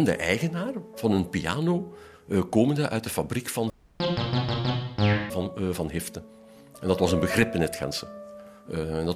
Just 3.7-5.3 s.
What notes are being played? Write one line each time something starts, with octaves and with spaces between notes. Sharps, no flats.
F3
A#2
B2
A#2
B2
G#2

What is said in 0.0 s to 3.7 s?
de eigenaar van een piano komende uit de fabriek van